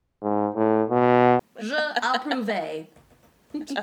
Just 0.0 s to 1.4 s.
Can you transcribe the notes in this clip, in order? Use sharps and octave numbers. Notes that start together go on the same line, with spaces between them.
G#2
A2
B2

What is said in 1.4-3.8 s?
Je approuve.